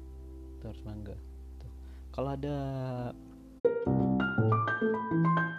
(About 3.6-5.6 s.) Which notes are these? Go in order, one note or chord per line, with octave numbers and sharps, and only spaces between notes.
A#4
C2
C2
F6
A2
D6
G6
A3
B5
E3
C6
G6